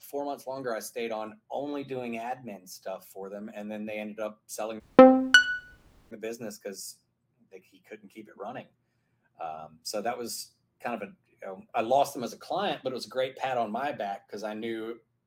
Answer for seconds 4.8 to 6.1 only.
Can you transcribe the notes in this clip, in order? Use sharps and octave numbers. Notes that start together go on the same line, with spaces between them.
C4
F#6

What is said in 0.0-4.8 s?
four months longer. I stayed on only doing admin stuff for them, and then they ended up selling